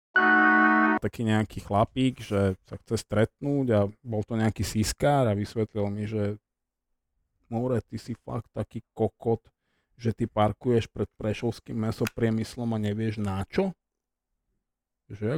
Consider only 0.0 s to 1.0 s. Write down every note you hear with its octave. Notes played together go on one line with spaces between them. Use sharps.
A3 D#4 F#4 F#6